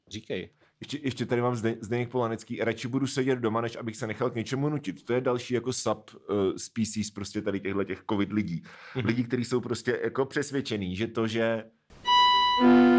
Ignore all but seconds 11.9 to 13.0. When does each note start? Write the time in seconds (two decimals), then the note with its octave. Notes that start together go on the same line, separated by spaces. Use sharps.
12.06 B5
12.59 B3 F4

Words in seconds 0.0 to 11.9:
Říkej. Ještě, ještě tady mám Zde, Zdeněk Polanecký. Radši budu sedět doma, než abych se nechal k něčemu nutit. To je další jako sub uh, species prostě tady těchto těch covid lidí. Mm-hmm. Lidí, kteří jsou prostě jako přesvědčený, že to, že